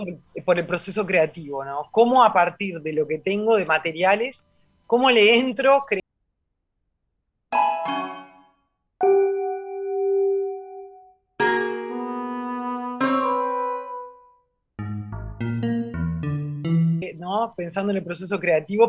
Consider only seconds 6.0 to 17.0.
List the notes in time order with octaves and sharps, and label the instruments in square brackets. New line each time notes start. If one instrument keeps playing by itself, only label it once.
[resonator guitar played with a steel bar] E5 [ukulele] G#5 A5 B5
[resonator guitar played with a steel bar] F#3 C#4
[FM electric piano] G4 F#5
[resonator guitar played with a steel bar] A#3 F#4 G#4
[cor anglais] B3
[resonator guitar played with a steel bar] C4 C#5
[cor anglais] B4
[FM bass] G#2
G#1
A#2
A#3
E2
D3
E3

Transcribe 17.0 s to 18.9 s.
¿no? Pensando en el proceso creativo